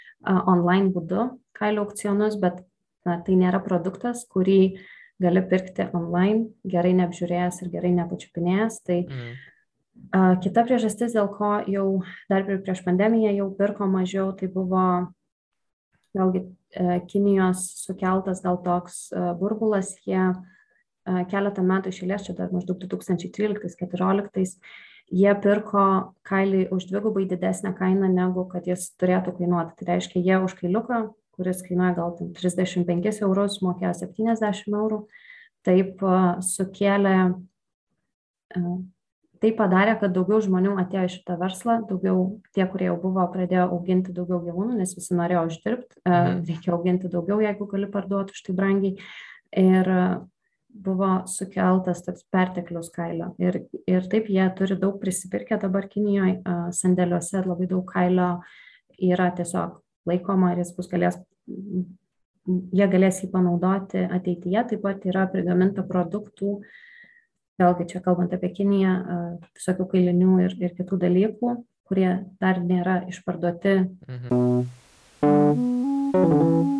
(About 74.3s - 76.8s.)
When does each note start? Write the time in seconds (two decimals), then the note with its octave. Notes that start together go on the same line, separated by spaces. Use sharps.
74.31 B2
75.22 D3 G3
75.53 B3
75.84 C#4
76.14 F#3 C#4
76.23 E3
76.31 D3
76.40 E3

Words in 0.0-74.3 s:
online būdu kailio aukcionus, bet na, tai nėra produktas, kurį uh, gali pirkti online, gerai neapžiūrėjęs ir gerai nepačiupinėjęs. Tai mm. uh, kita priežastis, dėl ko jau dar prieš pandemiją jau pirko mažiau, tai buvo vėlgi uh, Kinijos sukeltas gal toks uh, burbulas, jie uh, keletą metų išėlės, čia dar maždaug 2013-2014, jie pirko kailį už dvigubai didesnę kainą, negu kad jis turėtų kainuoti. Tai reiškia, jie už kailiuką kuris kainuoja gal 35 eurus, mokėjo 70 eurų, taip sukėlė, tai padarė, kad daugiau žmonių atėjo į šitą verslą, daugiau tie, kurie jau buvo, pradėjo auginti daugiau gyvūnų, nes visi norėjo uždirbti, mhm. reikia auginti daugiau, jeigu gali parduoti už tai brangiai. Ir buvo sukeltas toks perteklius kailio. Ir, ir taip jie turi daug prisipirkę dabar Kinijoje, sandėliuose labai daug kailio yra tiesiog laikoma ir jis bus galės, jie galės jį panaudoti ateityje. Taip pat yra prigaminta produktų, vėlgi čia kalbant apie Kiniją, visokių kailinių ir, ir kitų dalykų, kurie dar nėra išparduoti, mhm.